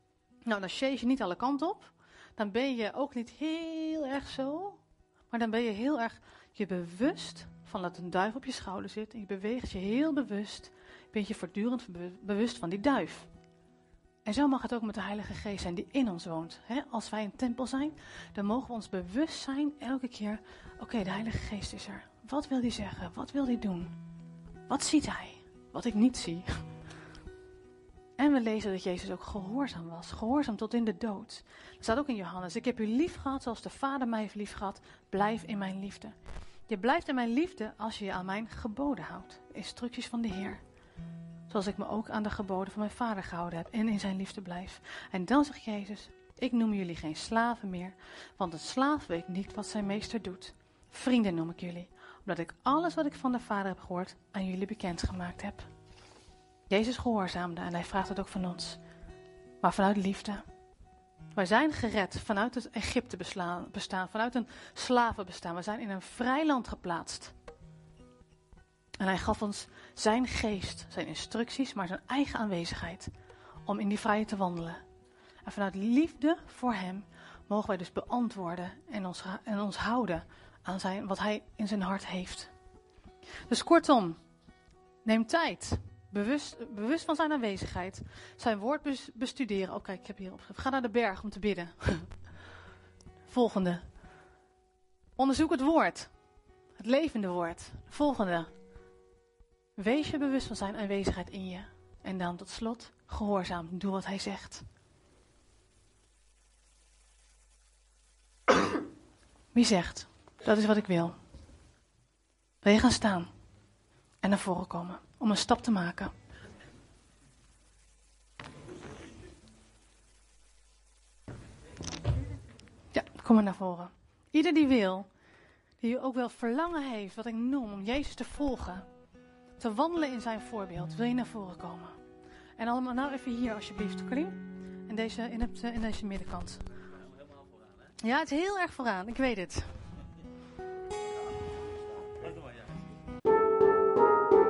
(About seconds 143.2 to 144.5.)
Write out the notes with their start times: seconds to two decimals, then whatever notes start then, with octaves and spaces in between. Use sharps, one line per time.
143.25 G4 A4
143.61 G4 A4
143.96 G#4 A#4
144.31 G4 A4